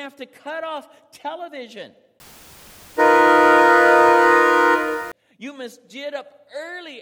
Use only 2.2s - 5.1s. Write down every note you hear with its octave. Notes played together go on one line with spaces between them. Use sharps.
D#4 F4 A#4 B4 D#5